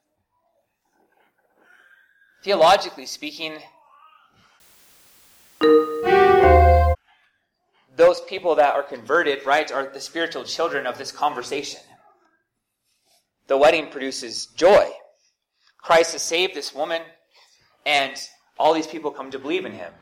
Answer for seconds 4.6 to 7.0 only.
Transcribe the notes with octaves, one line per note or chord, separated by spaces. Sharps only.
D#4 A#4
F#4 G4
D#2 C5 F5